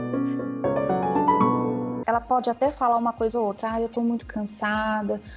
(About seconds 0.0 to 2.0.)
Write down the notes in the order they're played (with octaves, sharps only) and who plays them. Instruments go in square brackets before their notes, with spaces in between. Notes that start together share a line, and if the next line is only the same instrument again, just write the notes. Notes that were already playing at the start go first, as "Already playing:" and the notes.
Already playing: [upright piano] B2 D5
C#4
C#4
C#2 C#5
D5
F#3 F#5
G#5
D4 A5
B5
B2 C#6